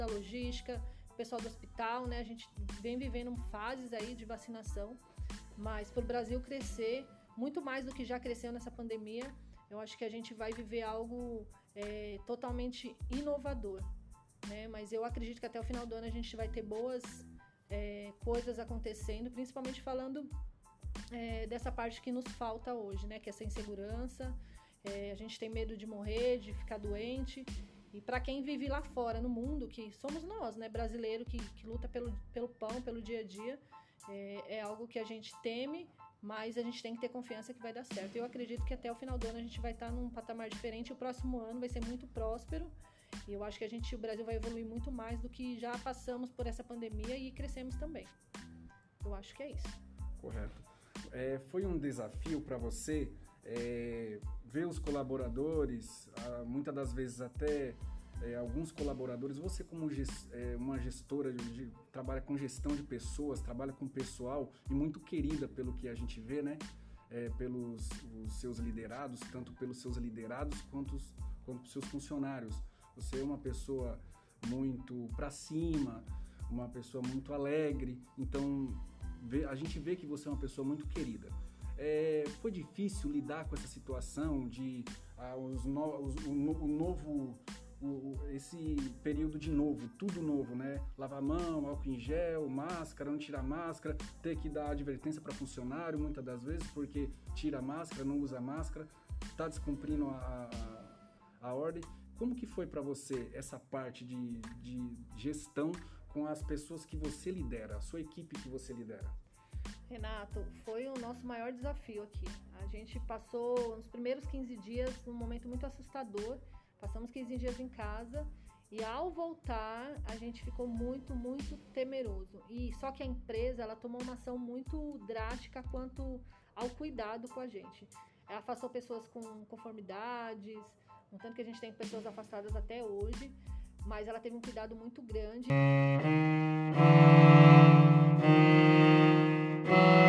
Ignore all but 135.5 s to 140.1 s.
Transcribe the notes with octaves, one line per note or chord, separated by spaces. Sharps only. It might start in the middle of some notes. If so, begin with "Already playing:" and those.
Already playing: C#3
D#3
D3 E3
D#3 F3
E3 F#3